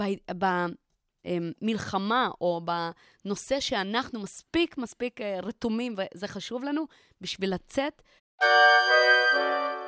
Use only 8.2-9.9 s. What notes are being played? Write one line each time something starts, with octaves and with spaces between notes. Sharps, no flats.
F#4 A#4 D5 F#5 G6
F#4 B4 D#5
C#4 F#4 A4 D5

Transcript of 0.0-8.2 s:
ב- במלחמה או בנושא שאנחנו מספיק מספיק אה, רתומים, וזה חשוב לנו, בשביל לצאת